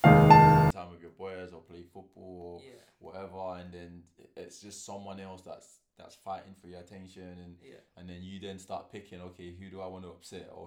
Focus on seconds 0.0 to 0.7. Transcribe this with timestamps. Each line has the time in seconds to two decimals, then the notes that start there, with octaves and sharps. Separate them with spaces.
0.04 F1 D#2 D#3 G#3 F5
0.30 A5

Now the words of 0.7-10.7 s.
time with your boys or play football or Yeah, whatever, and then it's just someone else that's that's fighting for your attention, and yeah, and then you then start picking, okay, who do I want to upset or